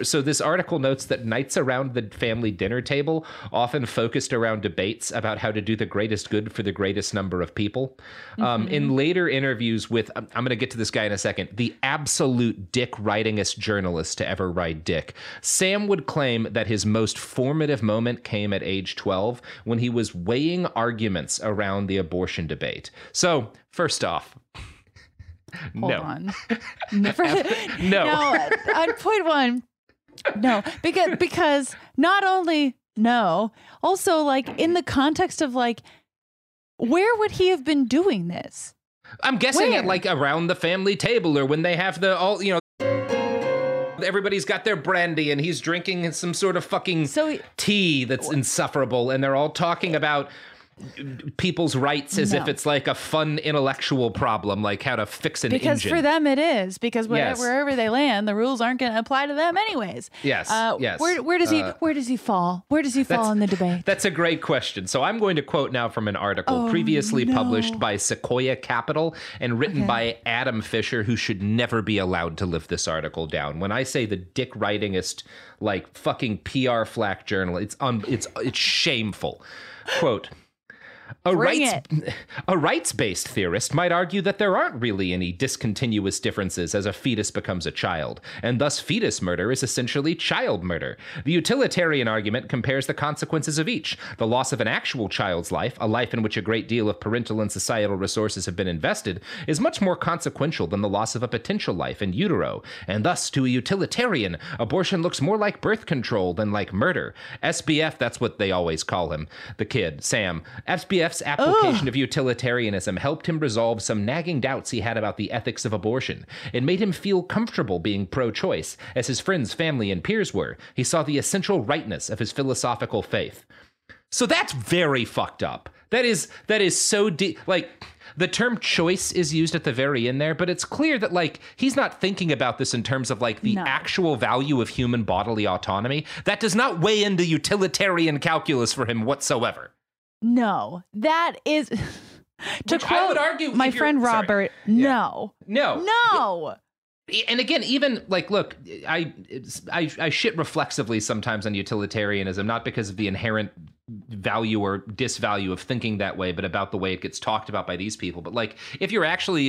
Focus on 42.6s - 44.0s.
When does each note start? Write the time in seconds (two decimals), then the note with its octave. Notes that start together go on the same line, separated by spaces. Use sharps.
42.80 F#2 A2 C#4 F#4 C5 C#5
43.09 A#3 C4 A#4 G#5
43.41 C#3 F#4 C5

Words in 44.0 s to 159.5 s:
everybody's got their brandy and he's drinking some sort of fucking so, tea that's insufferable and they're all talking about people's rights as if it's like a fun intellectual problem like how to fix an Because engine. for them it is. Because where, Yes. wherever they land, the rules aren't going to apply to them anyways. Yes, Uh, yes. Where, where does he? Uh, Where does he fall? Where does he fall in the debate? That's a great question. So I'm going to quote now from an article Oh, previously no. published by Sequoia Capital and written Okay. by Adam Fisher, who should never be allowed to live this article down. When I say the dick writingest, like fucking PR flack journal, it's un- it's it's shameful. Quote. A Bring rights, a rights-based theorist might argue that there aren't really any discontinuous differences as a fetus becomes a child, and thus fetus murder is essentially child murder. The utilitarian argument compares the consequences of each. The loss of an actual child's life, a life in which a great deal of parental and societal resources have been invested, is much more consequential than the loss of a potential life in utero, and thus to a utilitarian, abortion looks more like birth control than like murder. SBF, that's what they always call him, the kid, Sam. SBF's application of utilitarianism helped him resolve some nagging doubts he had about the ethics of abortion. It made him feel comfortable being pro choice, as his friends, family, and peers were. He saw the essential rightness of his philosophical faith. So that's very fucked up. That is that is so deep. Like the term choice is used at the very end there, but it's clear that like he's not thinking about this in terms of like the No. actual value of human bodily autonomy. That does not weigh into utilitarian calculus for him whatsoever. No, that is. to Which quote I would argue my friend sorry. Robert, no, No, no. and again even like look i i i shit reflexively sometimes on utilitarianism not because of the inherent value or disvalue of thinking that way, but about the way it gets talked about by these people. But like, if you're actually